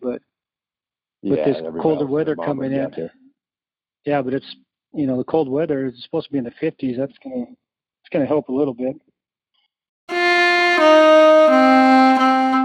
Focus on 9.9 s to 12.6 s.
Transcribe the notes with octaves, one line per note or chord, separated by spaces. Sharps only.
F4
D#4
C4
C4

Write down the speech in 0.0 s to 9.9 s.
But With this colder else, weather coming in. there. yeah, but it's you know the cold weather is supposed to be in the 50s. That's gonna it's gonna help a little bit.